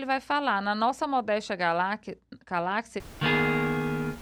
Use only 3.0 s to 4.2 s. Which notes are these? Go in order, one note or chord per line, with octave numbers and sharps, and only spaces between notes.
D#3 A#3 B3 G#4